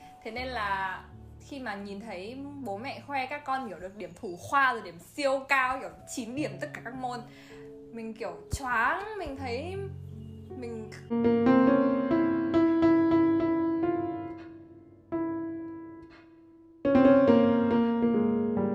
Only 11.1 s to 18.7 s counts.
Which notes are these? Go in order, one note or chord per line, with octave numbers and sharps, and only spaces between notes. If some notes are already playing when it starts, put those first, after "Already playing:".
Already playing: A#3
A#3
C4
C#4
E4
E4
E4
E4
E4
F4
E4
C#4
C4
C#4
A#3
A#3
A#3
G#3
G3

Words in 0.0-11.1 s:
Thế nên là khi mà nhìn thấy bố mẹ khoe các con kiểu được điểm thủ khoa rồi điểm siêu cao kiểu 9 điểm tất cả các môn mình kiểu choáng mình thấy mình